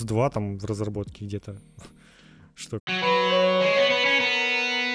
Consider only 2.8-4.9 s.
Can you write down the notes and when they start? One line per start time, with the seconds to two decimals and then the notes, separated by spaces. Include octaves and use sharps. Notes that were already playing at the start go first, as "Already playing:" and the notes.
2.88 F#3
3.03 F#3 B4
3.32 C#5
3.61 G#3 C#5
3.76 B3
3.90 B3 B4
4.05 C#4
4.20 B3 A#4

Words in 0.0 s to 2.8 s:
2 там в разработке где-то. Что